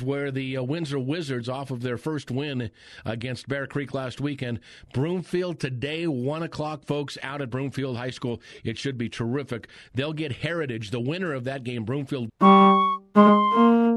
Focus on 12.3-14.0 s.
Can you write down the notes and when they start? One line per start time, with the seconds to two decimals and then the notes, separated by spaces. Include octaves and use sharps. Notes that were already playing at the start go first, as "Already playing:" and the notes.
12.42 G3 C#6
13.16 G#3 C6
13.53 A#3